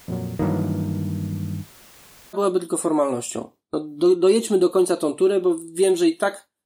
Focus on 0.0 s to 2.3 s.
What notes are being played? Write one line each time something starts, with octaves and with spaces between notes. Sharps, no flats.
F2 A#2 F#3
G2 D#3 E3 F#3 A#3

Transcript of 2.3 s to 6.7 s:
byłaby tylko formalnością. No, do, dojedźmy do końca tą turę, bo wiem, że i tak